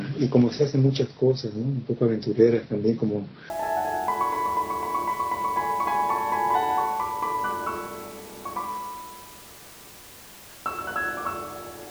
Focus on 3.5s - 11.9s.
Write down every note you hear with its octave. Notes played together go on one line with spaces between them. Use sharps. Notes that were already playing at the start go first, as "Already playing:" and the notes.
Already playing: E5 G#5
A5
E5 G#5
F#5
E5 G#5
B5
C#6
B5
C#6
B5
C#6
B5
C#6
B5
C#6
B5
C#6
G#5 B5
C#6
G#5 B5
A5 C#6
G#5 B5
B5
F#5 A5
A5 C#6
B5 D6
B5 D6
D6 F#6
C#6 E6
C#6
B5 D6
C#6 E6
E6
F#6
E6 G#6
D6
C#6 E6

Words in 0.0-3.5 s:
y como se hacen muchas cosas, ¿no? Un poco aventureras también, como